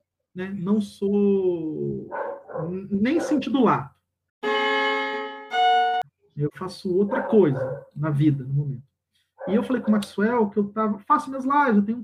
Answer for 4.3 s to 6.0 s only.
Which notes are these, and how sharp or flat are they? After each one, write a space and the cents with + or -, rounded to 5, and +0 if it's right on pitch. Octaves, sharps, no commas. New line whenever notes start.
C#4 -40 G#4 +40
A#4 -30 F#5 -20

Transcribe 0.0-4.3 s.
Né? Não sou nem sentido lato.